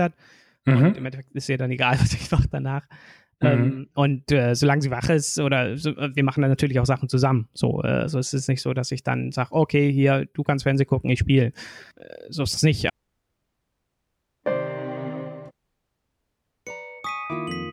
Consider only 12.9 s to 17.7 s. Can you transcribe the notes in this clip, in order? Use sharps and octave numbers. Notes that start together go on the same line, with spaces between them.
C3 D#3 C4 C5 D5
B4 D5 A#5 C#7
G#5 C#6 D#6 B6 D#7
D#3 A#3 E4 F4 D6
F2 B6 F#7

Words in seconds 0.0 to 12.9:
hat. Mhm. Und im Endeffekt ist ihr dann egal, was ich mache danach. Mhm. Ähm, und äh, solange sie wach ist, oder so, wir machen dann natürlich auch Sachen zusammen. So, äh, so es ist nicht so, dass ich dann sage, okay, hier, du kannst Fernsehen gucken, ich spiele. Äh, so ist es nicht.